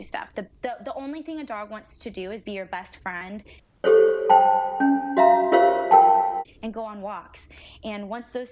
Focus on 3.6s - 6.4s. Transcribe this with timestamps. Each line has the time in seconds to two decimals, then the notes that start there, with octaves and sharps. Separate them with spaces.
3.84 G4 A4 C5 C#5
4.30 C5 G5 A5
4.80 C#4
5.17 F#4 E5 F5 A#5
5.52 F4 G4 A#4 C5 C#5 F5
5.91 A#4 G5 A5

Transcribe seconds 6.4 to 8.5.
and go on walks. And once those